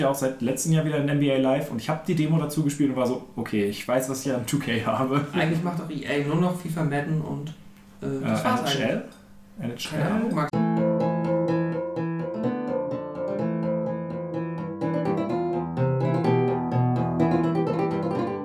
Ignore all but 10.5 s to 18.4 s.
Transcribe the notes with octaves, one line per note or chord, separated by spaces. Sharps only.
E3 A3
F2
E3
F2
E3
F2
E3
F2
A3
D3 B3
F2
D3
F2
G3
E3 A3
F2
E3
F2
E3
G2
E3 D4
D4
G2 G4
E4
E2 F4
E2
C3
E3 E4
F4
B2 G4
E2
B2
E2
E3 E4
F4
G2 E4
G4
E3 A4
F4
G4
G2 G4
F4
G4
D3 F4
G4